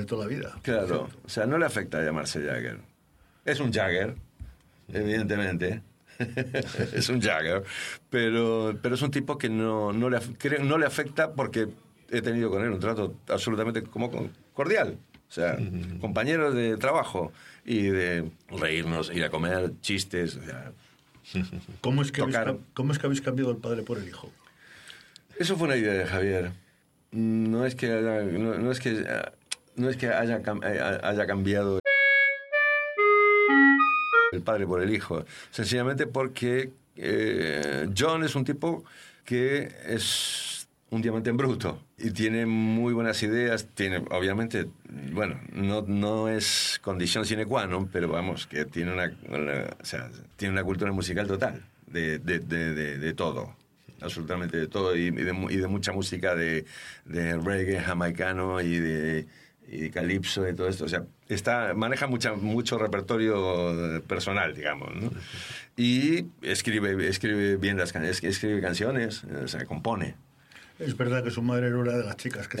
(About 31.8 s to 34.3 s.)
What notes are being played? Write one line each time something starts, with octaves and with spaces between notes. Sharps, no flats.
C#5
D5
G#4
C#4
D#6
A#4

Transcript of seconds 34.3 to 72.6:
el padre por el hijo. Sencillamente porque eh, John es un tipo que es un diamante en bruto y tiene muy buenas ideas. Tiene, obviamente, bueno, no, no es condición sine qua non, pero vamos, que tiene una, tiene una cultura musical total de, de, de- de- todo absolutamente de todo y, de, y de mucha música de, de reggae jamaicano y de, y de calipso y todo esto. O sea, está, maneja mucha, mucho repertorio personal, digamos. ¿no? Y escribe, escribe bien las can- es- escribe canciones, o sea, compone. Es verdad que su madre era una de las chicas que,